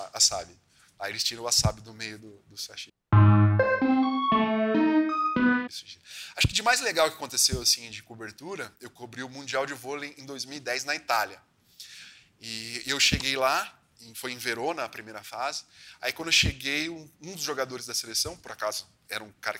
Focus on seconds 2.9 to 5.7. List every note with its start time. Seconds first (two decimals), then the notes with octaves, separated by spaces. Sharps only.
3.12 G#2
3.59 C5
3.82 C4
4.03 C#6
4.32 A3
4.74 D#4
5.09 D#6
5.36 B3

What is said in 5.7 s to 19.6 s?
Acho que de mais legal que aconteceu assim de cobertura, eu cobri o Mundial de Vôlei em 2010 na Itália. E eu cheguei lá, foi em Verona a primeira fase. Aí quando eu cheguei, um, um dos jogadores da seleção, por acaso era um cara